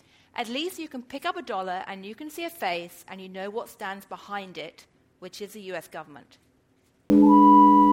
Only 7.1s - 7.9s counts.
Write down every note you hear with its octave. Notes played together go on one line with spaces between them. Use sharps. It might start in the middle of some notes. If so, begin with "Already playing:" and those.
Already playing: G#3 D4 G#4 B4
A5
B5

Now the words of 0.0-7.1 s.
at least you can pick up a dollar and you can see a face and you know what stands behind it, which is the US government.